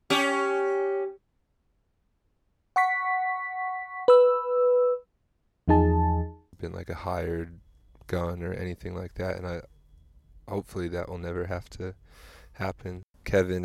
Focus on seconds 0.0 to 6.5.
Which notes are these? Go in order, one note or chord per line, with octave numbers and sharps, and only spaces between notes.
C#4 G4
F#5 C#6 B6
B4 E6
E2 F3 D#4 G#4 A5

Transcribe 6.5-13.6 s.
been like a hired gun or anything like that, and I hopefully that will never have to happen. Kevin